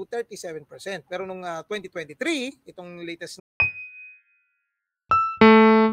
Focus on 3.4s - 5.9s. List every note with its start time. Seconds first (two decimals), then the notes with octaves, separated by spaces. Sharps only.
3.60 D#7
5.11 E6
5.41 A3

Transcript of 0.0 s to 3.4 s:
37%. Pero nung uh, ah, 2023, itong latest